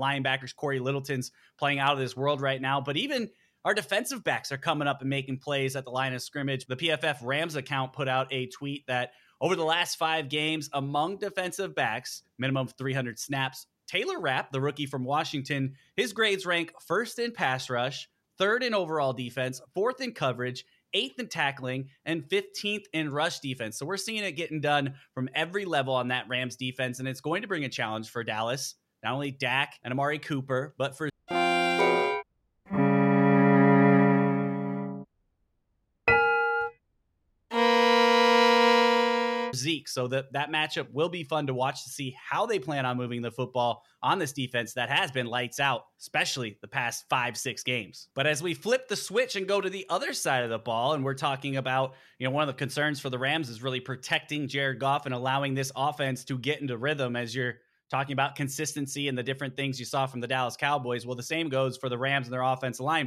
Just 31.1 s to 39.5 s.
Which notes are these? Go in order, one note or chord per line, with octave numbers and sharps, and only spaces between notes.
F3 C4 F4 F5 G5
C#2 B2 G#4 B5 C#7
C#3 G3
A#4 G#5 F6 B6 D#7
A#3 B4